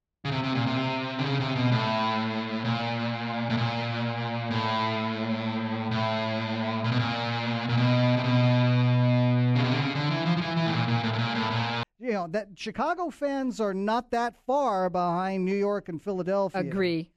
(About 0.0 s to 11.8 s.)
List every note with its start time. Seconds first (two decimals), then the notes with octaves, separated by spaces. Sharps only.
0.25 C#3
0.31 C3
0.44 C3
0.55 A#2
0.66 C3
1.19 D3
1.24 C#3
1.40 C3
1.56 B2
1.72 A2
2.65 A#2
3.50 A2
3.57 A#2
4.51 A2
5.91 A2
6.84 A#2
6.92 B2
6.99 A#2
7.69 A#2
7.77 B2
8.17 C3
8.24 B2
9.56 C#3
9.64 C3
9.72 D3
9.79 C#3
9.95 D3
10.11 E3
10.26 F3
10.37 F3
10.41 E3
10.57 E3
10.66 A2
10.73 A#2
10.88 A#2
11.03 A2
11.13 A2
11.19 A#2
11.35 A2
11.50 A#2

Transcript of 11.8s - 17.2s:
You know that Chicago fans are not that far behind New York and Philadelphia. agree.